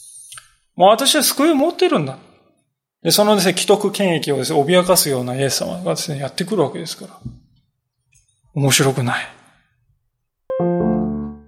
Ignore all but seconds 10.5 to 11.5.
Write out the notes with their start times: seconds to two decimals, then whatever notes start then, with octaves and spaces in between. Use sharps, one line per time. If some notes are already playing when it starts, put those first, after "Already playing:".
Already playing: C5
10.59 F3
10.80 D2